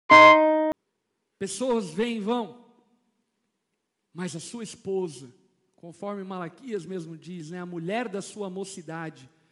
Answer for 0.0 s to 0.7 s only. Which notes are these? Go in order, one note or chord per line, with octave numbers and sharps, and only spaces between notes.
D#4 C6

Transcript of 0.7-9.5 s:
Pessoas vêm e vão. Mas a sua esposa, conforme Malaquias mesmo diz, né, a mulher da sua mocidade,